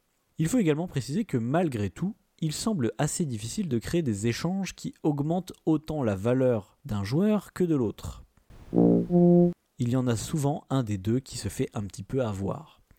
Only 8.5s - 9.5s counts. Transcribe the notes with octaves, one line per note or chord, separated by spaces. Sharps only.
A#1
F3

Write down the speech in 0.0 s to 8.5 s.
Il faut également préciser que malgré tout, il semble assez difficile de créer des échanges qui augmentent autant la valeur d'un joueur que de l'autre.